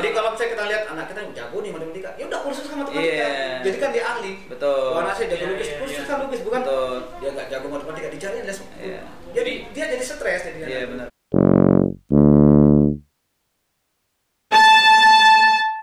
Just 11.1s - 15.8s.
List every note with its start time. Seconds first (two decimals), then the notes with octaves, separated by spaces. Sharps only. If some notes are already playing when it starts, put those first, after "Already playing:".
11.33 F#1
12.11 D2
14.54 A5